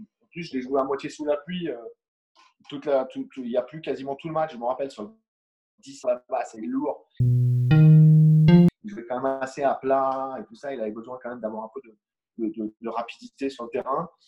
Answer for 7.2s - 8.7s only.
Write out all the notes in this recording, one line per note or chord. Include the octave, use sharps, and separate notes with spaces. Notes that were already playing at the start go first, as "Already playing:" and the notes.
Already playing: B2
D#3
F3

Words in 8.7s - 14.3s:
Il jouait quand même assez à plat et tout ça. Il avait besoin quand même d'avoir un peu de, de, de, rapidité sur le terrain.